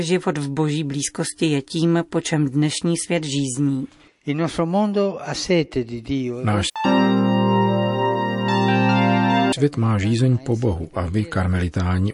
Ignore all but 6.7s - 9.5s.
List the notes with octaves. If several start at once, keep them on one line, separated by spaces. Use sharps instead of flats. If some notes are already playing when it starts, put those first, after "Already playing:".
A5
A#2 G3 C4 A#5
A5
G5
F5
G5
A5